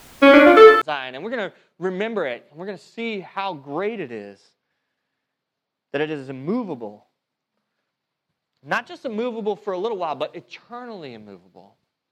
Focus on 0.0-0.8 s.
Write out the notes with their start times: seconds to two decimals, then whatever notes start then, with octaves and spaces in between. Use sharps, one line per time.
0.22 C#4
0.34 D4
0.46 F4
0.57 A4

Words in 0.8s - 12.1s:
Zion and we're going to remember it and we're going to see how great it is that it is immovable. Not just immovable for a little while, but eternally immovable.